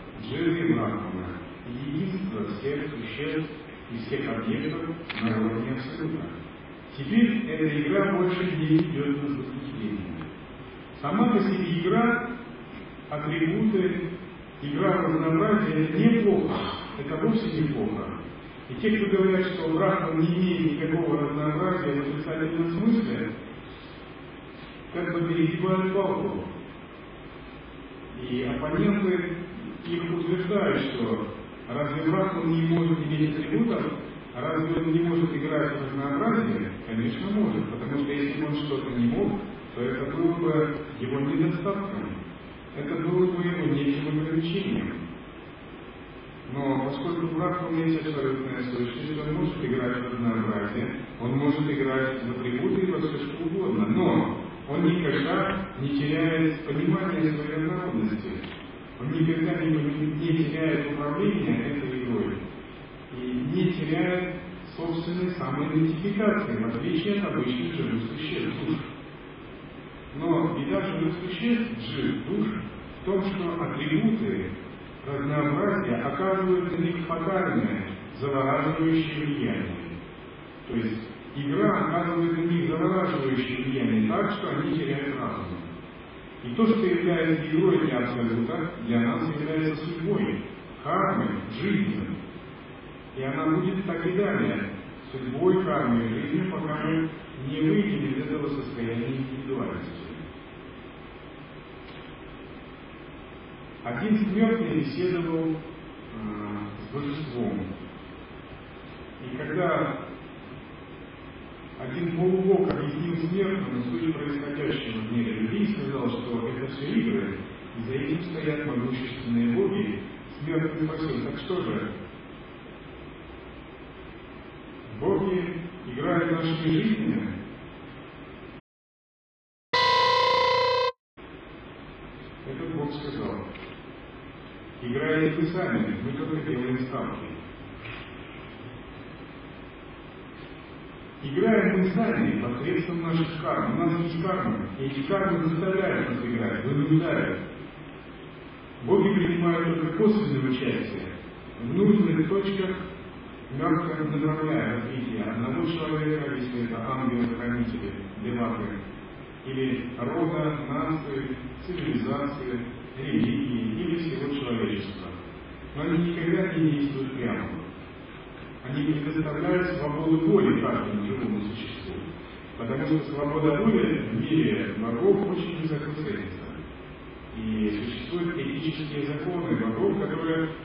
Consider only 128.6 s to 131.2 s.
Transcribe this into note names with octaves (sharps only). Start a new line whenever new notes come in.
B4 C5